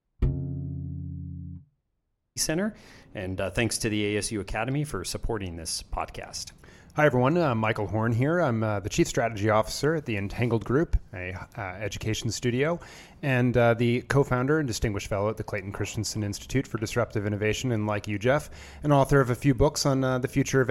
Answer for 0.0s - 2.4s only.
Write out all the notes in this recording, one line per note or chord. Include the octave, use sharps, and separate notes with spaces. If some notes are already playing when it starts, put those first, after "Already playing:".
F2 C#3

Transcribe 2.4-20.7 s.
Center. And uh, thanks to the ASU Academy for supporting this podcast. Hi, everyone. I'm uh, Michael Horn here. I'm uh, the Chief Strategy Officer at the Entangled Group, a uh, education studio, and uh, the co-founder and distinguished fellow at the Clayton Christensen Institute for Disruptive Innovation. And like you, Jeff, an author of a few books on uh, the future of